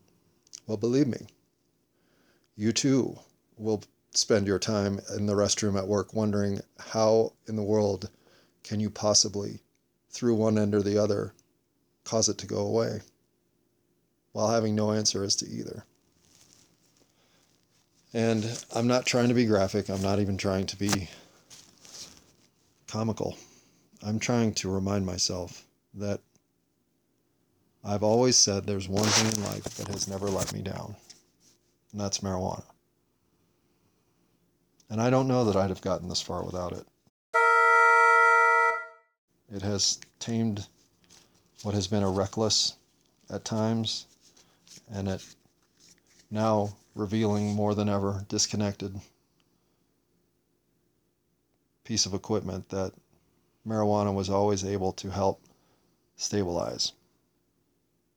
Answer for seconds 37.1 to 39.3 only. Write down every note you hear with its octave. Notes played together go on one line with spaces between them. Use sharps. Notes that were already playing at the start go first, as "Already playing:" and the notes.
A#4 E5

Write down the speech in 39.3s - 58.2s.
It has tamed what has been a reckless, at times, and it now revealing more than ever disconnected piece of equipment that marijuana was always able to help stabilize.